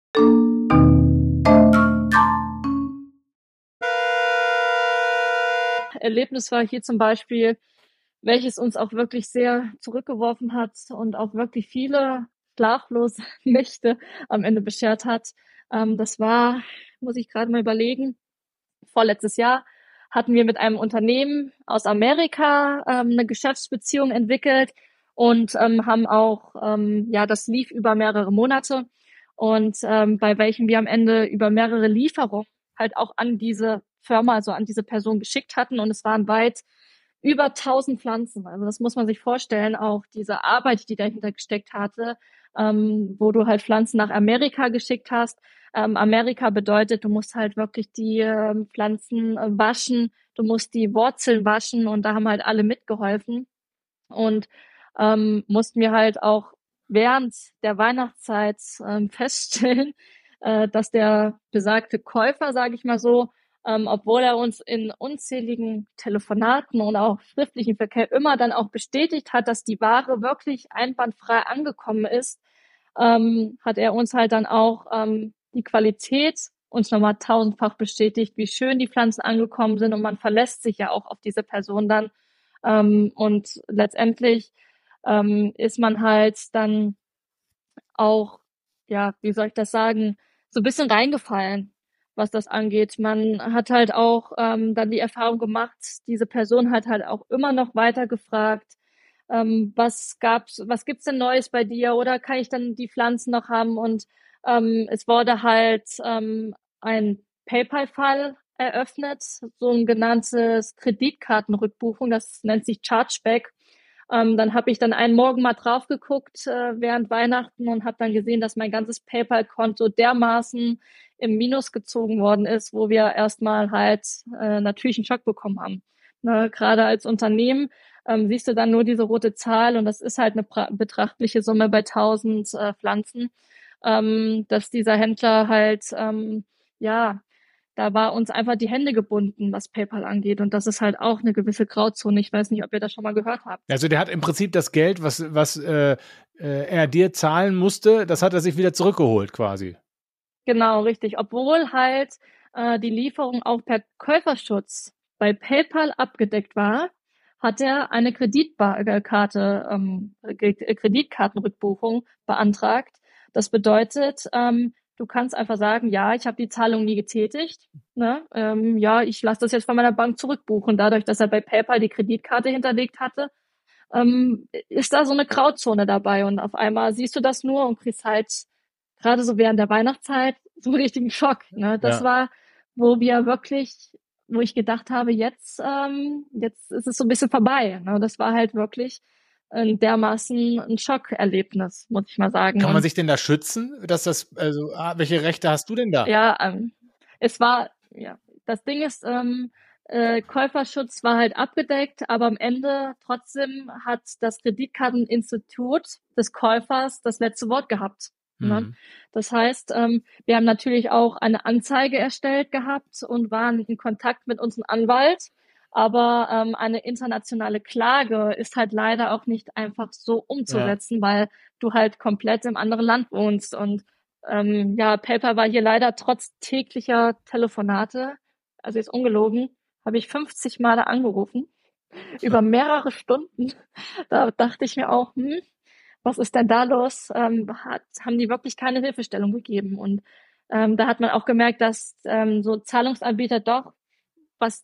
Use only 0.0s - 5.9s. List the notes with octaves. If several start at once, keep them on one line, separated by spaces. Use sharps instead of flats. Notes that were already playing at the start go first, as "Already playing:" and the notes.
A#3 D4 A4
E2 B2 D#3 C4 D#4
A3 D4 C5 D#5 E5
C#6 E6 F6
A5 A#5 C6 D6 G6 A6
C#4
A#4 B4 F5